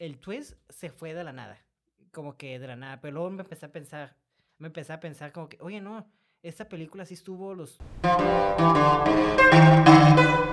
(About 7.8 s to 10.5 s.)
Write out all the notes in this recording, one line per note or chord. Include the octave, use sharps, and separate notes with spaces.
F3
G2
E3
D3
G#2
C5
D#3
D3
B4